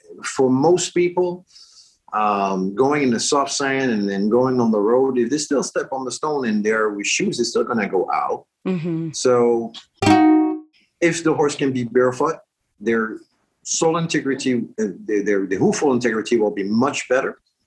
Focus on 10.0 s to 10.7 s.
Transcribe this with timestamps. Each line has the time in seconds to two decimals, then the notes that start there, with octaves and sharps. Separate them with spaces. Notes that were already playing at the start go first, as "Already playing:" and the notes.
10.02 G4
10.06 D#4
10.10 F#4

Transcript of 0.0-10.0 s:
for most people um, going in the soft sand and then going on the road if they still step on the stone in there with shoes they're still going to go out. Mm-hmm. so